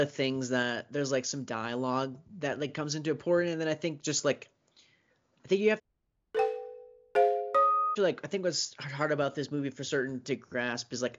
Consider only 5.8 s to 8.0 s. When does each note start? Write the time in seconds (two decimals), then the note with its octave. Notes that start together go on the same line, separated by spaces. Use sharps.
6.35 A4 B4 G5
7.15 G#4 C5 F5
7.55 C#5 D#6